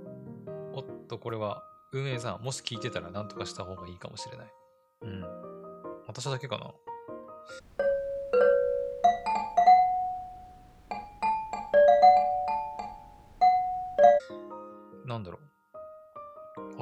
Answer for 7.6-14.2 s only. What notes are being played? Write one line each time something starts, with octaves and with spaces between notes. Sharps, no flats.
C#5
B4
C#5
F5
A5
G#5
F5
F#5
G#5
A5
G#5
D5
F5
F#5
G#5
A5
G#5
F#5
D5
F5